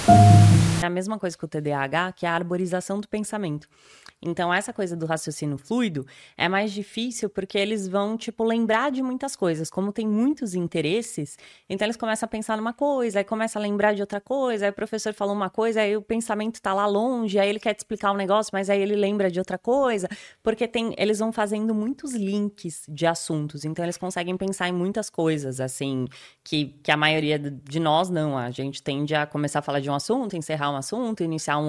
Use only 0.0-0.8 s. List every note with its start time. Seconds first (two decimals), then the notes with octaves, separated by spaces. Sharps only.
0.08 G#2 F5
0.30 E3
0.51 E3